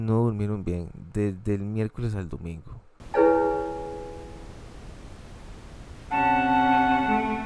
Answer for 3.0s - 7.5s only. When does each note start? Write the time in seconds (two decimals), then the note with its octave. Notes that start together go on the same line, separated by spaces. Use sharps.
3.14 E4 G#4 B4 C#5 G#5
6.11 C3 C#4 F#5 A5
7.07 A3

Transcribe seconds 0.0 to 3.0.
no durmieron bien desde el miércoles al domingo.